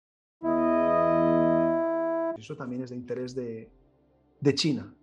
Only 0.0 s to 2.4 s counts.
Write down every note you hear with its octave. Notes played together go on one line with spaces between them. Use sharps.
E2 E4 D#5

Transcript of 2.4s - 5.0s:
Y eso también es de interés de, China.